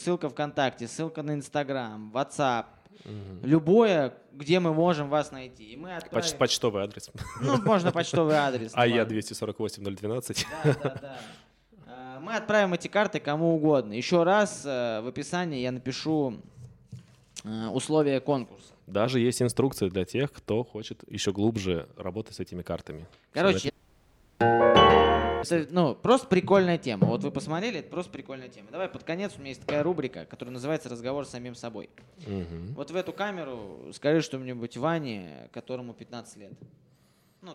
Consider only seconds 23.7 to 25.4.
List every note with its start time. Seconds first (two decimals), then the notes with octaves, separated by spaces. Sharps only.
24.41 A#2
24.60 B4 C#5 D5
24.75 D#2 G3 A3 E5 C#6 F#7
24.89 F4 A#4 C#5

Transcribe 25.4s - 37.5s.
это ну, просто прикольная тема. Вот вы посмотрели, это просто прикольная тема. Давай под конец у меня есть такая рубрика, которая называется «Разговор с самим собой». Угу. Вот в эту камеру скажи что-нибудь Ване, которому 15 лет. Ну,